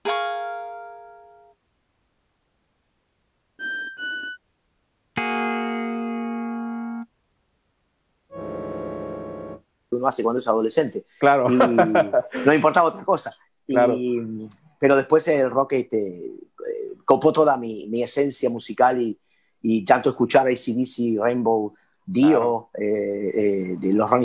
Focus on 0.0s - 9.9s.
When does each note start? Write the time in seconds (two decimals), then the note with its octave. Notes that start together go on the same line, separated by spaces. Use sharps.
0.05 G#4 A#4 F5 C#6
3.60 G6
3.99 F#6
5.17 A#3 F#4 G#4
8.32 D2 G#2 E3 F3 C#5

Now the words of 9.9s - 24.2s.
uno hace cuando es adolescente. Claro. Y no importaba otra cosa. pero después el rock este, copó toda mi, mi esencia musical y, y, tanto escuchar ACDC, Rainbow, Dio, eh, eh, de los Rolling